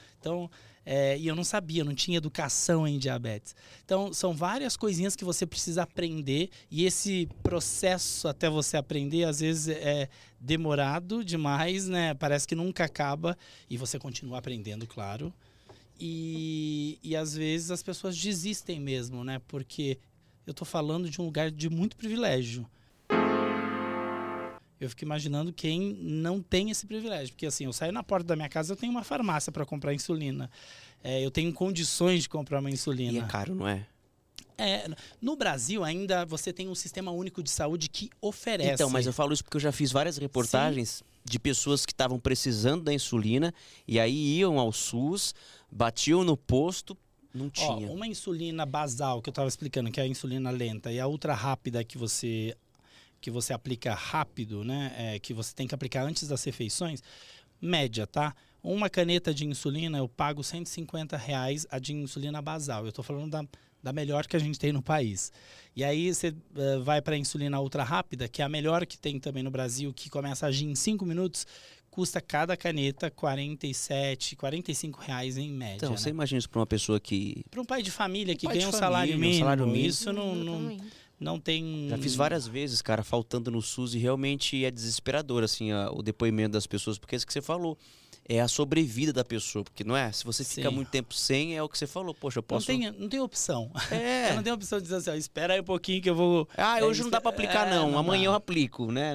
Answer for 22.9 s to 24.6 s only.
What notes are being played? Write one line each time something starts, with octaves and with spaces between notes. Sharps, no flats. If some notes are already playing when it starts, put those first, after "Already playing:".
G#2 F3 A3 C4 G#4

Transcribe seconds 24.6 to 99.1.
eu fico imaginando quem não tem esse privilégio. Porque assim, eu saio na porta da minha casa, eu tenho uma farmácia para comprar insulina. É, eu tenho condições de comprar uma insulina. E é caro, não é? É, no Brasil ainda você tem um sistema único de saúde que oferece. Então, mas eu falo isso porque eu já fiz várias reportagens Sim. de pessoas que estavam precisando da insulina e aí iam ao SUS, batiam no posto, não tinha. Ó, uma insulina basal que eu estava explicando, que é a insulina lenta, e a ultra rápida que você que você aplica rápido, né? É, que você tem que aplicar antes das refeições, média, tá? Uma caneta de insulina eu pago 150 reais a de insulina basal. Eu estou falando da, da melhor que a gente tem no país. E aí você uh, vai para a insulina ultra rápida, que é a melhor que tem também no Brasil, que começa a agir em 5 minutos, custa cada caneta 47, 45 reais em média. Então, né? você imagina isso para uma pessoa que. Para um pai de família que ganha um salário mínimo, um salário mínimo, isso não, não, não tem. Já fiz várias vezes, cara, faltando no SUS e realmente é desesperador, assim, a, o depoimento das pessoas, porque é isso que você falou. É a sobrevida da pessoa, porque não é? Se você fica Sim. muito tempo sem, é o que você falou. Poxa, eu posso. Não tem, não tem opção. É. não tem opção de dizer assim, ó, espera aí um pouquinho que eu vou. Ah, hoje é, não dá para aplicar, é, não. não. Amanhã dá. eu aplico, né?